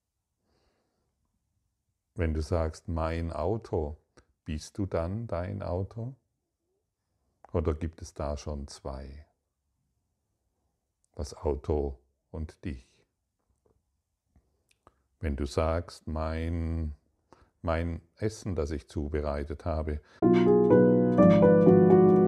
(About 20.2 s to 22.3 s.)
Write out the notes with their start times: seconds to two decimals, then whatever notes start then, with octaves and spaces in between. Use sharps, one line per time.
20.22 B1 B2 F#3 F4
20.46 G#4
20.70 B1 B2 F#3 B4
21.18 G#1 G#2 F3 D5
21.42 B4
21.66 G#1 G#2 F3 F#4
21.90 F#4